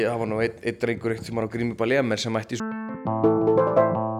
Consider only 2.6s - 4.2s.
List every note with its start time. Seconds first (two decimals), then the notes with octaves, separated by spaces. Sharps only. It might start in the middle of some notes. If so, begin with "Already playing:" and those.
Already playing: A3
2.71 A4
2.89 C4
3.07 A2
3.24 E3 E4 A4
3.41 A2
3.47 A4
3.58 E3 C5
3.67 D5
3.76 A2 C5 E5
3.95 A2